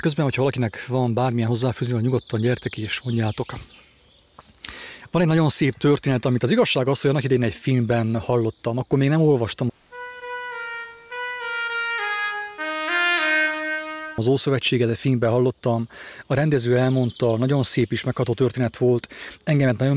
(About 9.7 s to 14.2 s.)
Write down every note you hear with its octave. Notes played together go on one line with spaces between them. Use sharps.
B4
B4
A#4
B4
A#4
A#4
G#4
D#4
F4
D#4
D#4